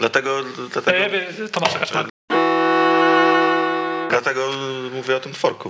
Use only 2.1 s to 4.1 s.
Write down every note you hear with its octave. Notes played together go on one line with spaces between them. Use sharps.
E3 F#4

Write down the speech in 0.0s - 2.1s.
Dlatego, dlatego, E, Tomasza Kaczmarka.